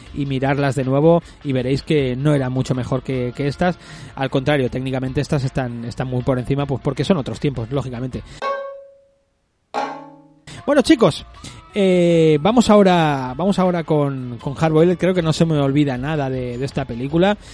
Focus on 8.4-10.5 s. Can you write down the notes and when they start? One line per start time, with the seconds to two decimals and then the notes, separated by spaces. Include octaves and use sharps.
8.42 C5 C#5
9.74 D#3 C#4 D4